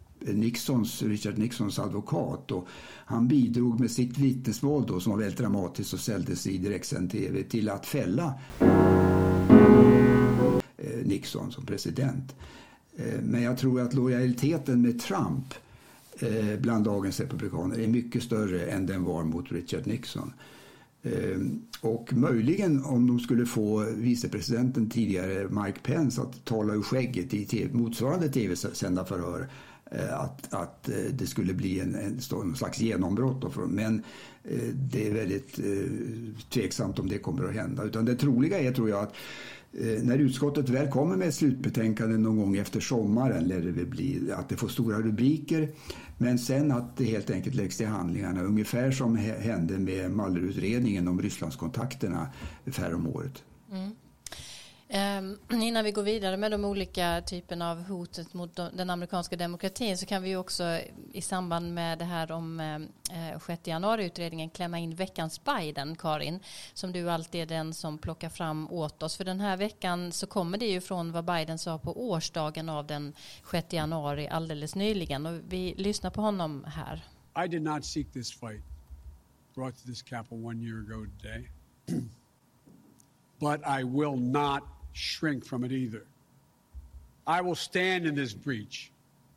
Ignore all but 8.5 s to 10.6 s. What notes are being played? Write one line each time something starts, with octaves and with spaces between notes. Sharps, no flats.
F#1 F#2 D#3 F#3 C#5
C#2 B2 G#3
C#3 F#3 B4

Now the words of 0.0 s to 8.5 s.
Nixons, Richard Nixons advokat och han bidrog med sitt vittnesmål då som var väldigt dramatiskt och säljdes i direktsänd tv till att fälla